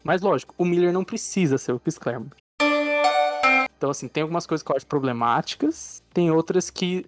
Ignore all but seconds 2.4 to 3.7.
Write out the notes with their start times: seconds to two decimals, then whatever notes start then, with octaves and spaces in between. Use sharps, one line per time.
2.60 D4
3.04 F#5
3.43 C4